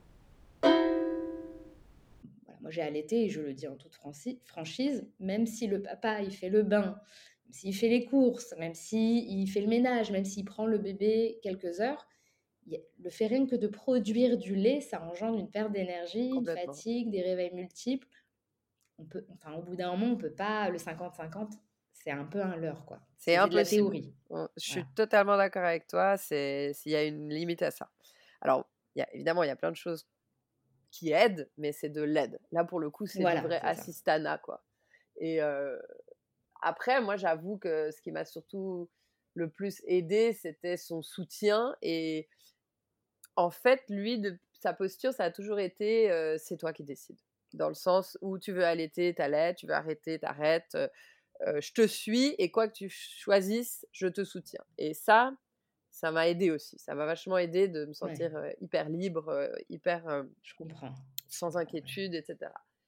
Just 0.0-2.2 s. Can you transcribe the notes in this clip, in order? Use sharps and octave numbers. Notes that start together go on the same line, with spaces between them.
D#4 E4 F#4 C5 E5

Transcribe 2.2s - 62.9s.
voilà, moi j'ai allaité et je le dis en toute franchise, même si le papa il fait le bain, s'il fait les courses, même s'il fait le ménage, même s'il prend le bébé quelques heures, le fait rien que de produire du lait, ça engendre une perte d'énergie, une fatigue, des réveils multiples. On peut, enfin, au bout d'un moment, on peut pas. Le 50-50, c'est un peu un leurre, quoi. C'est un peu la théorie. Je suis totalement d'accord avec toi. C'est s'il y a une limite à ça. Alors, y a, évidemment, il y a plein de choses qui aident, mais c'est de l'aide. Là, pour le coup, c'est du vrai assistana, quoi. Et euh, après, moi, j'avoue que ce qui m'a surtout le plus aidé, c'était son soutien. Et en fait, lui, de sa posture, ça a toujours été c'est toi qui décides. Dans le sens où tu veux allaiter, t'allaites, tu veux arrêter, t'arrêtes. je te suis et quoi que tu choisisses, je te soutiens. Et ça, ça m'a aidé aussi. Ça m'a vachement aidé de me sentir hyper libre, hyper. je comprends. Sans inquiétude, etc.